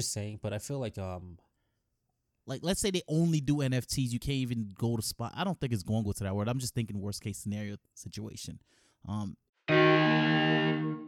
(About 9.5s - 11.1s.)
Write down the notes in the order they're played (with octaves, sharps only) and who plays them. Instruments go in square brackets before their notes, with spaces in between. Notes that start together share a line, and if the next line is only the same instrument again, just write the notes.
[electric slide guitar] D#3 [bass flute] F#4 [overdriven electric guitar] G4 D#5
[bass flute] A#3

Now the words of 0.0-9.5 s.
you're saying, but I feel like um Like, let's say they only do NFTs. You can't even go to spot. I don't think it's going to go to that word. I'm just thinking worst case scenario situation. Um,